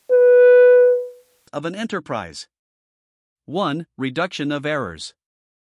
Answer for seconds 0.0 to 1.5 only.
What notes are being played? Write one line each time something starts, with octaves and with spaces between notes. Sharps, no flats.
B4